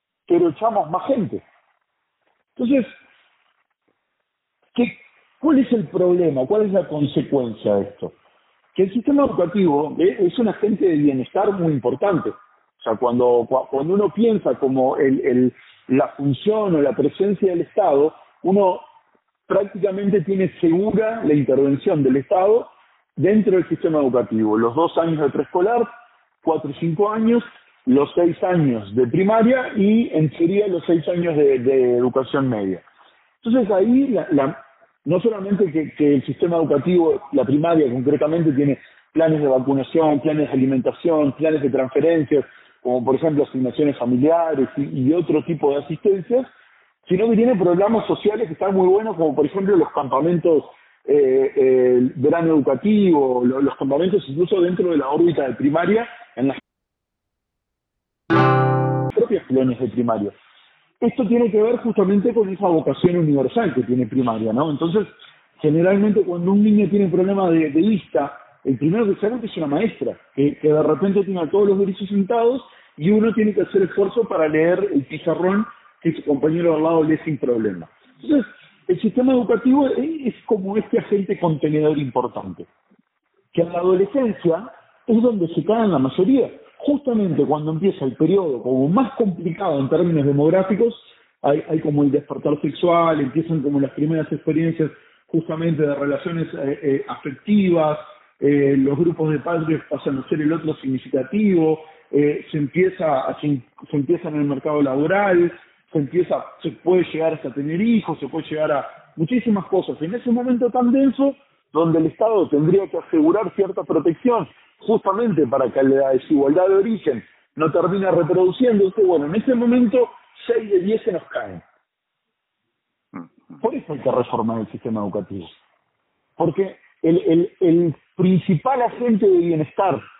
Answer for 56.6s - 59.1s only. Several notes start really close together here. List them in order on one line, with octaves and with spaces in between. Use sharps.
E3 C3 D4 C4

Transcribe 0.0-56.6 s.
pero echamos más gente. Entonces, ¿qué, ¿cuál es el problema? ¿Cuál es la consecuencia de esto? Que el sistema educativo es un agente de bienestar muy importante. O sea, cuando, cuando uno piensa como el, la función o la presencia del Estado, uno prácticamente tiene segura la intervención del Estado dentro del sistema educativo. Los dos años de preescolar, cuatro y cinco años, los seis años de primaria y en teoría los seis años de, educación media. Entonces ahí no solamente que, el sistema educativo, la primaria concretamente, tiene planes de vacunación, planes de alimentación, planes de transferencias, como por ejemplo asignaciones familiares y, otro tipo de asistencias, sino que tiene programas sociales que están muy buenos, como por ejemplo los campamentos eh, eh verano educativo, los, campamentos incluso dentro de la órbita de primaria, en las